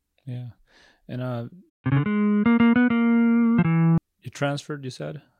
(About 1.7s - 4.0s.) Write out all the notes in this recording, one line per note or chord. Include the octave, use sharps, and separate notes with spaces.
C3
C#3
D3
G#3
A#3
A#3
B3
A#3
F3
E3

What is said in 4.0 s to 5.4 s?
you transferred. You said,